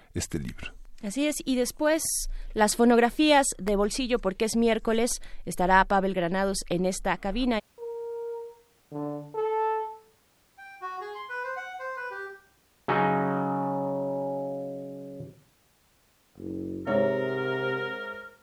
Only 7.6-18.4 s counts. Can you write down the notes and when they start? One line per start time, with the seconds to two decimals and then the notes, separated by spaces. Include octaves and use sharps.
7.79 A#4
8.92 D3
9.35 A4
10.58 G5
10.82 F#4
11.01 G#4
11.15 C6
11.29 B4
11.44 C5
11.57 F#5
11.80 C5
11.97 B4
12.11 G4
12.88 C#3 F#3 C#4 D#4
16.37 F#1
16.87 G#2 C3 A#4 C#5 E5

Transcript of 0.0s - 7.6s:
este libro. Así es, y después las fonografías de bolsillo, porque es miércoles, estará Pavel Granados en esta cabina.